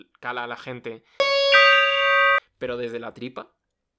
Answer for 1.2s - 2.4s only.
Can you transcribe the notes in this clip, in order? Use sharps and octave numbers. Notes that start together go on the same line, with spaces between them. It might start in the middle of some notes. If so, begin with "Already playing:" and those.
Already playing: C#5
D#6 G6 B6 D7 F7